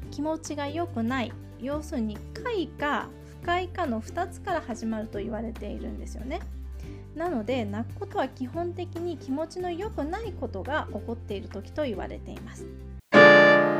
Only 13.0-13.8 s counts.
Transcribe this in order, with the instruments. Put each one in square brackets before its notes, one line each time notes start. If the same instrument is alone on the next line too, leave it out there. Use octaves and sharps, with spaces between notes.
[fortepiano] D3 F3 G#3 [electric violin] D5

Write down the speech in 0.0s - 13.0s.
気持ちが良くない要するに快か 不快かの2つから始まると言われているんですよね。なので泣くことは基本的に気持ちの良くないことが起こっている時と言われています。